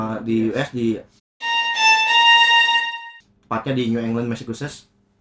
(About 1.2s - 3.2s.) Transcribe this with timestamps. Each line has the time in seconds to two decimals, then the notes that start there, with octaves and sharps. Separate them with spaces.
1.42 A#5
1.75 A5
2.08 A#5